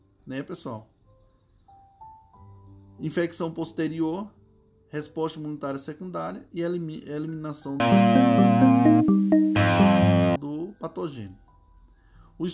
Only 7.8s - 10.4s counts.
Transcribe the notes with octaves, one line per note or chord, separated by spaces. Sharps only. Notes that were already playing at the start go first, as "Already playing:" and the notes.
Already playing: A#2 C4
G3
C4
G3
C4
D#4
G3
D#4
F2 G#2
G3
G#2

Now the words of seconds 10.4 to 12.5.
do patógeno. Os